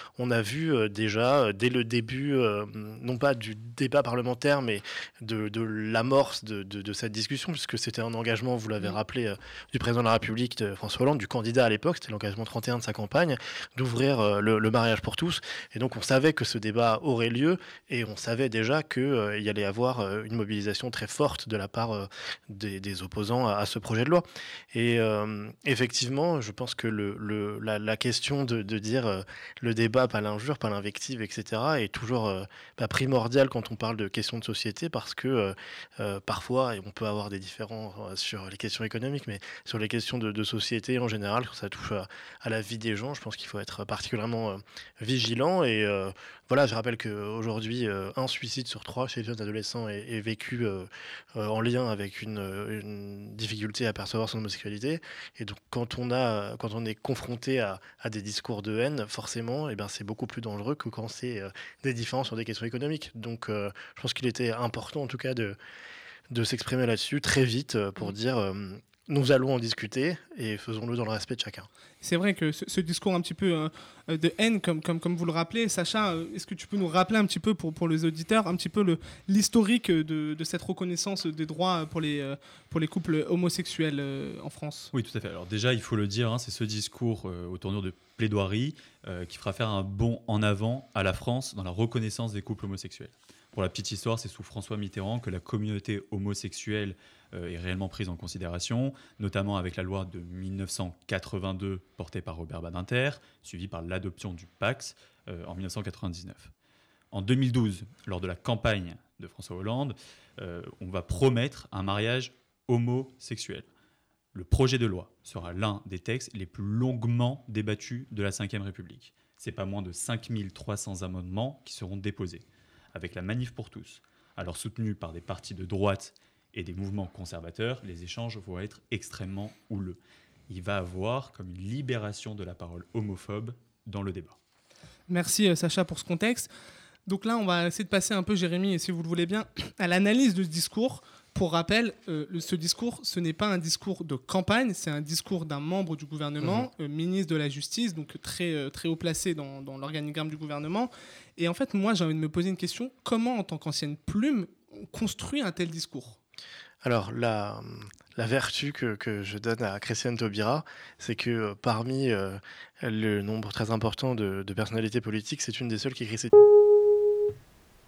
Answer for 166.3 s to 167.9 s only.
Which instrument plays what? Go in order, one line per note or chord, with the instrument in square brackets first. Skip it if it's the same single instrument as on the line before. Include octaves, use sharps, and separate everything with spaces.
[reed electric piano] G#4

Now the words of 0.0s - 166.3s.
on a vu euh, déjà, dès le début, non pas du débat parlementaire, mais de, de l'amorce de, de, de, cette discussion, puisque c'était un engagement, vous l'avez mmh. rappelé, du président de la République, de François Hollande, du candidat à l'époque, c'était l'engagement 31 de sa campagne, d'ouvrir le, le, mariage pour tous. Et donc on savait que ce débat aurait lieu et on savait déjà qu'il y allait avoir une mobilisation très forte de la part des, des opposants à, ce projet de loi. Et effectivement, je pense que le, la, question de, de dire euh, le débat, pas l'injure, pas l'invective, etc., est toujours euh, pas primordiale quand on parle de questions de société parce que euh, euh parfois, on peut avoir des différends sur les questions économiques, mais sur les questions de, de société en général, quand ça touche à, à, la vie des gens, je pense qu'il faut être particulièrement vigilant. Et voilà, je rappelle qu'aujourd'hui, un suicide sur trois chez les jeunes adolescents est, est vécu en lien avec une, une difficulté à percevoir son homosexualité. Et donc, quand on, a, quand on est confronté à, à des discours de haine, forcément, et eh ben, c'est beaucoup plus dangereux que quand c'est euh, des différences sur des questions économiques. Donc, euh, je pense qu'il était important, en tout cas, de, de s'exprimer là-dessus très vite euh, pour mmh. dire euh, nous allons en discuter et faisons-le dans le respect de chacun. C'est vrai que ce, ce, discours un petit peu euh, de haine, comme, comme, comme vous le rappelez, Sacha, euh, est-ce que tu peux nous rappeler un petit peu pour, pour les auditeurs, un petit peu l'historique de, de, cette reconnaissance des droits pour les, euh, pour les couples homosexuels euh, en France? Oui, tout à fait. Alors déjà, il faut le dire, hein, c'est ce discours euh, au tournure de plaidoirie euh, qui fera faire un bond en avant à la France dans la reconnaissance des couples homosexuels. Pour la petite histoire, c'est sous François Mitterrand que la communauté homosexuelle euh, est réellement prise en considération, notamment avec la loi de 1982 portée par Robert Badinter, suivie par l'adoption du Pax euh, en 1999. En 2012, lors de la campagne de François Hollande, euh, on va promettre un mariage homosexuel. Le projet de loi sera l'un des textes les plus longuement débattus de la Ve République. C'est pas moins de 5300 amendements qui seront déposés avec la Manif pour tous, alors soutenue par des partis de droite et des mouvements conservateurs, les échanges vont être extrêmement houleux. Il va avoir comme une libération de la parole homophobe dans le débat. Merci euh, Sacha pour ce contexte. Donc là, on va essayer de passer un peu, Jérémy, si vous le voulez bien, à l'analyse de ce discours. Pour rappel, euh, ce discours, ce n'est pas un discours de campagne, c'est un discours d'un membre du gouvernement, mmh. euh, ministre de la Justice, donc très, euh, très haut placé dans, dans l'organigramme du gouvernement. Et en fait, moi, j'ai envie de me poser une question. Comment, en tant qu'ancienne plume, on construit un tel discours? Alors, la, la vertu que, que, je donne à Christiane Taubira, c'est que euh, parmi euh, le nombre très important de, de personnalités politiques, c'est une des seules qui écrit ses